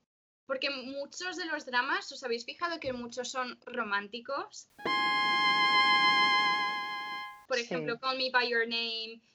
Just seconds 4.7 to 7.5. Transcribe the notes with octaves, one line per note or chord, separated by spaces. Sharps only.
G#5 C6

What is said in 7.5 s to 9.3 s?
Por ejemplo, Call Me By Your Name.